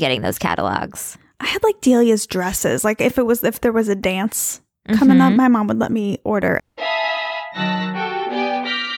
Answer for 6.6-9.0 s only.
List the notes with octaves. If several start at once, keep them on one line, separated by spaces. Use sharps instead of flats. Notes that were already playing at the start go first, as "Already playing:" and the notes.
E5 F5 G#5 A5 B5 D#6
D#3 F#3 A5 E6 F#6 A#6
F#4 G4 A4 G5
B3 G4 D5 G5 G#5
D6 F6 G6 A#6 B6